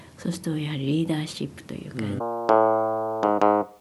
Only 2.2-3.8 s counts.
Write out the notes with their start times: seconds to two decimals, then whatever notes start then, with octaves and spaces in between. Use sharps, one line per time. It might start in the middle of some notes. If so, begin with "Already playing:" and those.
Already playing: A#2
2.49 A2
3.23 G#2
3.42 G#2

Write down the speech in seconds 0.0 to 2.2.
そうするとやはりリーダーシップというか、うん。